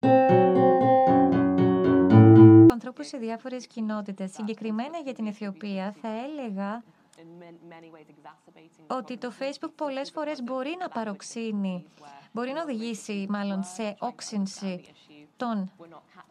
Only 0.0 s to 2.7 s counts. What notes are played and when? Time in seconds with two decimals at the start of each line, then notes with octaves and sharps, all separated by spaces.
0.03 C4
0.29 F#3
0.55 C4
0.81 C4
1.07 F#2
1.32 F#2
1.58 F#3
1.84 F#2
2.10 A2
2.36 A2